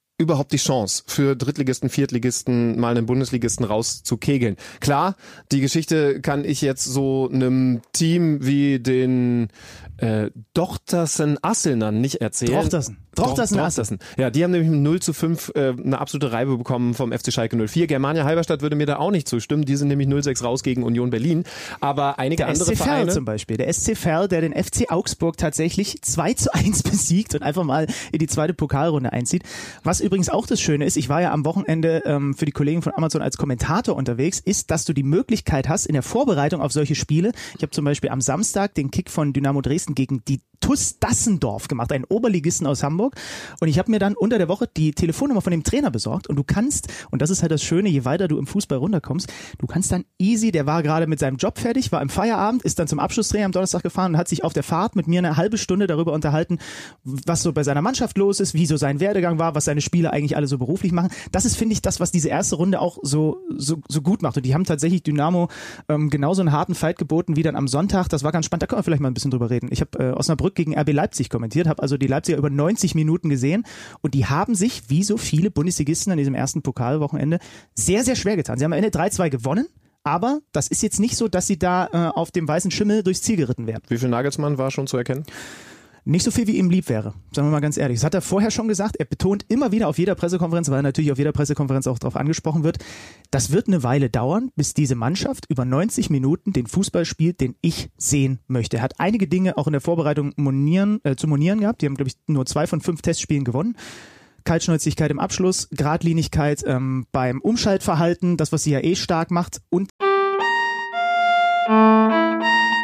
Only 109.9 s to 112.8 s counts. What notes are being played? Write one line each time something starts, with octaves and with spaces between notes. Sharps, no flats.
G4
A#5
F5
A3
E4
A#5